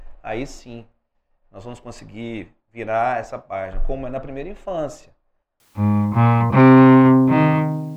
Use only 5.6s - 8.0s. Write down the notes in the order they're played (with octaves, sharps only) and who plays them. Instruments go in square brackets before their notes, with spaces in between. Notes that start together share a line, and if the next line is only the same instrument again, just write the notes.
[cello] G#2
A#2
C3
D#3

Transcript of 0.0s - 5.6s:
Aí sim, nós vamos conseguir virar essa página, como é na primeira infância.